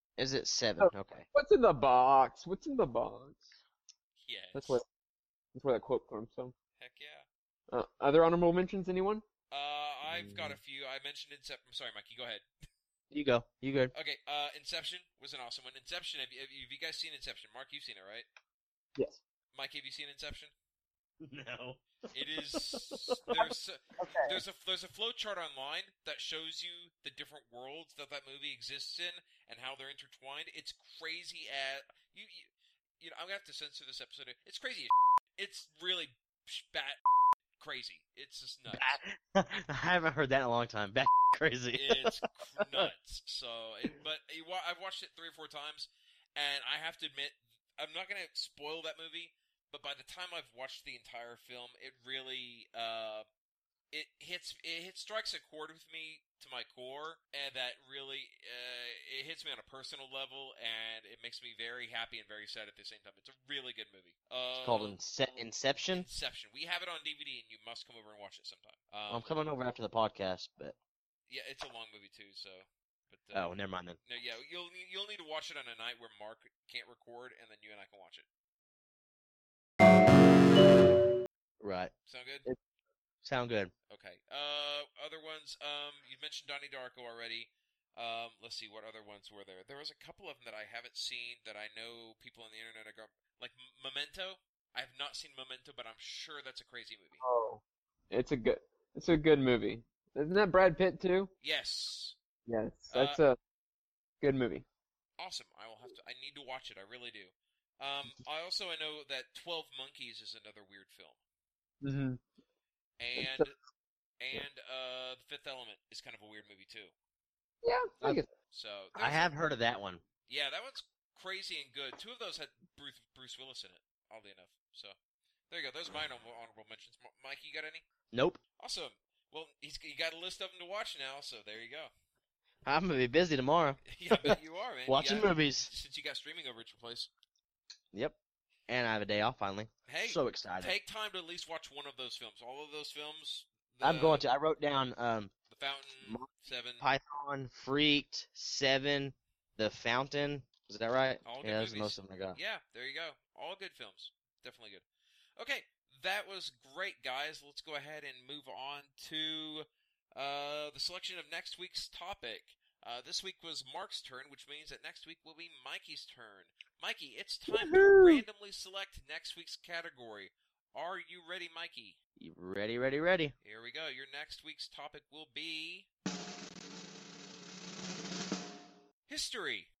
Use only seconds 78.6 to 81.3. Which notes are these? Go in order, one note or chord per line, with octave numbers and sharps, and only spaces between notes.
G#2 F#3 E5 F#5 C7
F#2 A#2 C#3
F#4 D5 F#7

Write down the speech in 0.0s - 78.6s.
Is it seven? Oh. Okay. What's in the box? What's in the box? Yeah. That's where that's where that quote comes from. Heck yeah. Uh, other honorable mentions, anyone? Uh, I've got a few. I mentioned Inception. I'm sorry, Mikey. Go ahead. You go. You good? Okay. Uh, Inception was an awesome one. Inception. Have you, have you have you guys seen Inception? Mark, you've seen it, right? Yes. Mike, have you seen Inception? No. It is there's a, there's a there's a flow chart online that shows you the different worlds that that movie exists in and how they're intertwined. It's crazy as you you, you know I'm gonna have to censor this episode. It's crazy. As it's really bat crazy. It's just nuts. I haven't heard that in a long time. Back crazy. It's nuts. So, it, but wa- I've watched it three or four times, and I have to admit, I'm not going to spoil that movie. But by the time I've watched the entire film, it really uh, it hits it hit, strikes a chord with me to my core, and that really uh, it hits me on a personal level, and it makes me very happy and very sad at the same time. It's a really good movie. Uh, It's called Ince- Inception. Inception. We have it on DVD, and you must come over and watch it sometime. Um, I'm coming over after the podcast, but yeah, it's a long movie too. So, but uh, oh, never mind then. no, yeah, you'll need- you'll need to watch it on a night where Mark can't record, and then you and I can watch it.